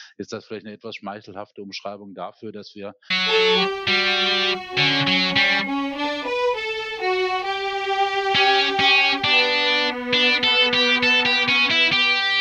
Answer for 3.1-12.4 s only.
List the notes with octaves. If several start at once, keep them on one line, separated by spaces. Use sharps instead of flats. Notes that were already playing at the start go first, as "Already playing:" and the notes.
Already playing: F#3
A4
G4
G3 F#4
D3 C#4
F#3
G3
C#4
D4
B4
A4
F#4
G4
C#4
C#4
B3 D4
D4
A4
G4
A4
G4
C#4
E4
G4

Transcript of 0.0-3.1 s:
ist das vielleicht eine etwas schmeichelhafte Umschreibung dafür, dass wir